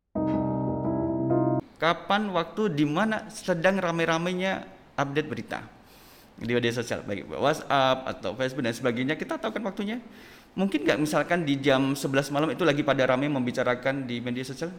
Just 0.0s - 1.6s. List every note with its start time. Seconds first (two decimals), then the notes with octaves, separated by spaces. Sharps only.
0.15 C2 D#4
0.33 C2
0.50 C3
0.67 C2
0.84 C2 E4
1.02 C2
1.07 E4
1.19 C3
1.30 D#4 F4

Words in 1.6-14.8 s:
kapan waktu di mana sedang ramai-ramainya update berita di media sosial baik WhatsApp atau Facebook dan sebagainya kita tahu kan waktunya mungkin nggak misalkan di jam 11 malam itu lagi pada ramai membicarakan di media sosial